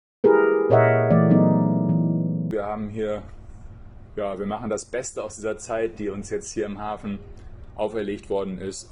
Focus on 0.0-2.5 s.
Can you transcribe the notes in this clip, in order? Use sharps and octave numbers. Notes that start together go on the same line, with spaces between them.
E4 G4 G#4 A#4 B4
A#2 A#4 C#5 D#5 E5 F#5
E3 A3 D5
F#3 B3 D#4
E3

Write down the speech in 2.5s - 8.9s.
wir haben hier, ja, wir machen das Beste aus dieser Zeit, die uns jetzt hier im Hafen auferlegt worden ist.